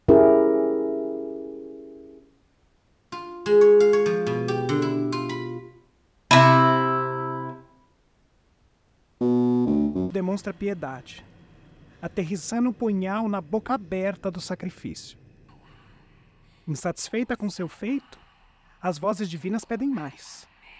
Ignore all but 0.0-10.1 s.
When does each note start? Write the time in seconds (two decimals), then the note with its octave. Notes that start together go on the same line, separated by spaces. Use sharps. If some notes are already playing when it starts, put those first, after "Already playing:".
0.08 C#4 E4 G4 G#4 A#4
3.12 F4
3.46 G#3
3.61 C#5
3.80 F5
3.93 C#5
4.06 F3
4.27 B2
4.48 G4
4.69 D3
4.82 E4
5.12 F4
5.29 B5
6.31 C3 E4
9.21 B2
9.67 D2
9.95 F#2